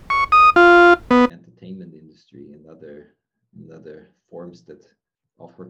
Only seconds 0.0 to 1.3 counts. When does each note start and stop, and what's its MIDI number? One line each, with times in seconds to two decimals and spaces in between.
0.10 0.24 85
0.32 0.50 87
0.56 0.94 65
1.11 1.25 59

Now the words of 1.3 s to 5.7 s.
entertainment industry and other, and other forms that offer